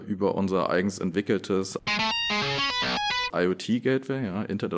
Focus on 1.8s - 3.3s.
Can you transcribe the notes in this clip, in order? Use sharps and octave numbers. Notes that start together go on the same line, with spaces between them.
G#3
A3
A#5
G#3
C#3
C#4
B4
B1
G#5
B4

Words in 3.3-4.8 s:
IoT Gateway, ja, Internet